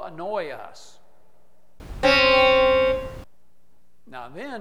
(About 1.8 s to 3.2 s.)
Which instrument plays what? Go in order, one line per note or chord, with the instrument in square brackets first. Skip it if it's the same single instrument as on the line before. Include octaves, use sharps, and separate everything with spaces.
[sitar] C4 C#4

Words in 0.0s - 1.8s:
annoy us?